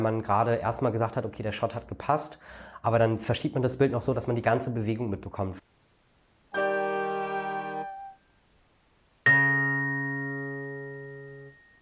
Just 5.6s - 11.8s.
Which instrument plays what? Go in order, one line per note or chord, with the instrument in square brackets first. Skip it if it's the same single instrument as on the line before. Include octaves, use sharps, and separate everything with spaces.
[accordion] D#3 G3 [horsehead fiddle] G4 [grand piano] D5 G6 [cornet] G5
[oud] C#3 [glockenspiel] A#6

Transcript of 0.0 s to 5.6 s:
man gerade erstmal gesagt hat, okay, der Shot hat gepasst, aber dann verschiebt man das Bild noch so, dass man die ganze Bewegung mitbekommt,